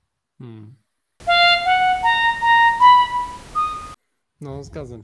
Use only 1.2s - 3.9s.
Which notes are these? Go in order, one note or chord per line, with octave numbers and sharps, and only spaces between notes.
F5
F#5
A#5
A#5
B5
D#6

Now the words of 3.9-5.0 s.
No, zgadzam